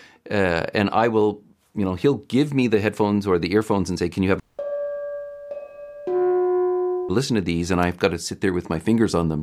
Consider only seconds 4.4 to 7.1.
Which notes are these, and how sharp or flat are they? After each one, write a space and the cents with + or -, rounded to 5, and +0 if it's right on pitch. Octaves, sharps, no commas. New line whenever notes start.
D5 -30
D5 -20
F#4 -35